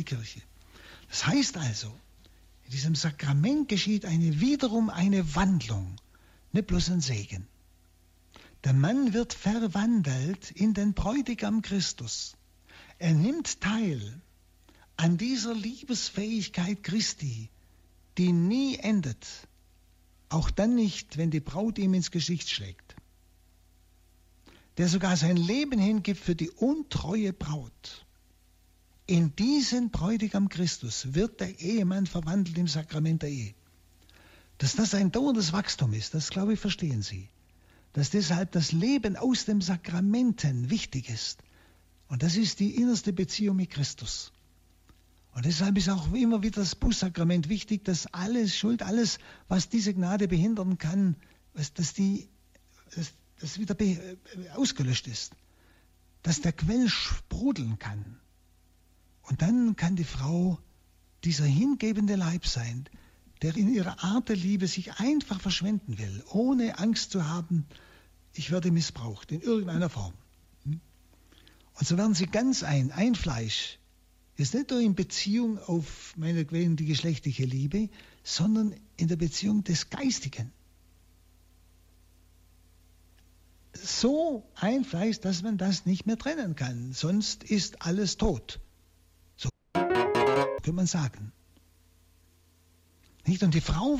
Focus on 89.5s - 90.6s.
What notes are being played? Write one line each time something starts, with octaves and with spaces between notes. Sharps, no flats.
F#2 F4
F#4
A#2
G#4
A#2
G#4
C3
C#3 C5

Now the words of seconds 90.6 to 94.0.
könnte man sagen. Nicht? Und die Frau